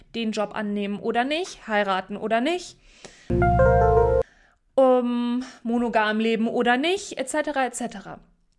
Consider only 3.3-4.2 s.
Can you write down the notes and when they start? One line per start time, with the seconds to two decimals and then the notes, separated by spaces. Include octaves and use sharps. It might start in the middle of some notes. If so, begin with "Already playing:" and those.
Already playing: C2 A#2 F3
3.42 F5
3.59 C5
3.66 A#4
3.81 A4
3.97 A#4